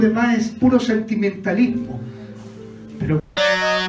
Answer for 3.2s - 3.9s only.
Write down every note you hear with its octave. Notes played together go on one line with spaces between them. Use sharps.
F#3 D5
D#5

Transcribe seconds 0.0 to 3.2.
demás es puro sentimentalismo. Pero